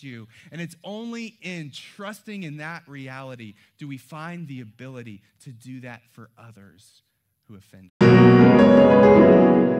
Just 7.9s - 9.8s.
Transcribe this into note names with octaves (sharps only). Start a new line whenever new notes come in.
B2 F#3 A#3 A#4
C#3 G#3 B3 A#4
C#5
C#3 G#3 B3 C#5
B4
G#4
A#2 F#3 B3 E4